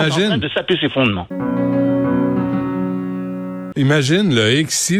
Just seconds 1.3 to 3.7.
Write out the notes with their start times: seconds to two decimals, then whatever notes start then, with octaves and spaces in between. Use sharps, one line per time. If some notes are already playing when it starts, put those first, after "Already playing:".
Already playing: F#3 C#4
1.40 B2
1.57 C#4
1.72 C#4
1.88 F#3
2.04 B2
2.20 C#4
2.36 F#3
2.53 F#3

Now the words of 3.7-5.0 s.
Imagine, le si